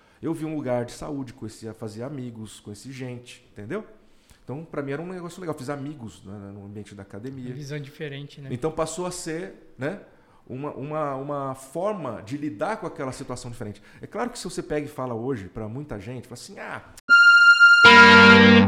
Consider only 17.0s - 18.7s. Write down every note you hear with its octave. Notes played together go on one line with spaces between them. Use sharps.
F6
G2 A#3 B5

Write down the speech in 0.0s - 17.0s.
eu vi um lugar de saúde, conhecia, fazia amigos, conheci gente, entendeu? Então, para mim era um negócio legal. Fiz amigos né, no ambiente da academia. Uma visão diferente, né? Então passou a ser, né? Uma, uma, uma forma de lidar com aquela situação diferente. É claro que se você pega e fala hoje para muita gente, fala assim: ah,